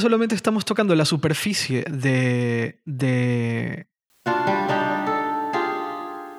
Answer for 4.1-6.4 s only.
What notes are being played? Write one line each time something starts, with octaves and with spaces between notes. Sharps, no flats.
D4 F4 F#4
G3
G3 D4 D#4 G4
A4
F4 G4 G#4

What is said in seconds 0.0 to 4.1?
solamente estamos tocando la superficie de. de